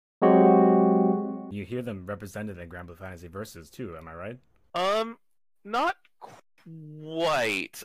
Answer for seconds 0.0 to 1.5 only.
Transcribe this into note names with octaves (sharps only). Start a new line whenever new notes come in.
F#3 G#3 C4 F#4 G4